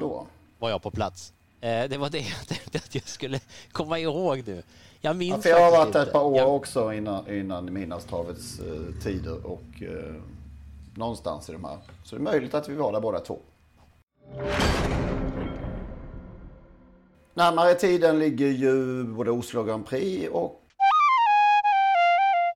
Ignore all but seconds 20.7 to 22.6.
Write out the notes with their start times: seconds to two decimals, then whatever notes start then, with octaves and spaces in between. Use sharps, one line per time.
20.80 G5
20.91 D#6
21.00 D6
21.09 C6
21.18 A#5
21.26 G#5
21.64 G#5
21.72 G5
21.95 F5
22.18 G5
22.33 F5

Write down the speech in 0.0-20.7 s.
då? Var jag på plats. Eh, det var det jag tänkte att jag skulle komma ihåg nu. Jag minns ja, för Jag har varit där ett par år jag... också innan, innan Midnattstavets eh, tider och eh, någonstans i de här. Så det är möjligt att vi var där båda två. Närmare tiden ligger ju både Oslo Grand Prix och